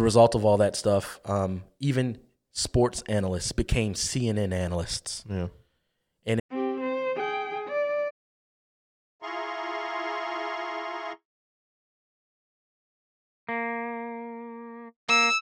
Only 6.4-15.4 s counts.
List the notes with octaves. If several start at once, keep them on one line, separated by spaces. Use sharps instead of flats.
C4 G4
C5
G#4 G5
D5
E4 F4 G#4 A#5 C6 C#6
A#3
A#3 E6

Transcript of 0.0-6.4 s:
result of all that stuff, um, even sports analysts became CNN analysts. Yeah. And